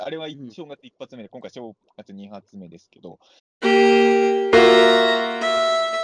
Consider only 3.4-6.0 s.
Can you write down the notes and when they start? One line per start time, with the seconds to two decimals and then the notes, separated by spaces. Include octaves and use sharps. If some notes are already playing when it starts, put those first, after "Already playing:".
3.62 A#3 G4
4.53 A#3 F4 F#4 E5 A#5
5.41 E5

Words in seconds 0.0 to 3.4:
あれはうん正月一発目で、今回正月二発目ですけど、